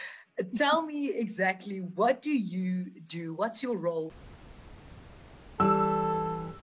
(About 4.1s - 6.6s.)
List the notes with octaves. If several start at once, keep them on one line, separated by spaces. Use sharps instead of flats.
E3 G3 A4 E6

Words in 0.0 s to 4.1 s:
tell me exactly what do you do? What's your role?